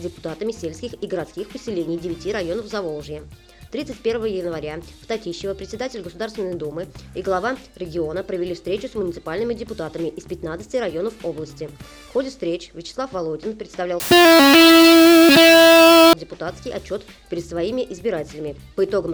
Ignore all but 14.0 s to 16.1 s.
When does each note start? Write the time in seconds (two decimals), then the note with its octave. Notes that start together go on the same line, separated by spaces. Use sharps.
14.12 F4
14.25 E4
14.39 C#4
14.54 E4
15.29 C#4
15.36 E4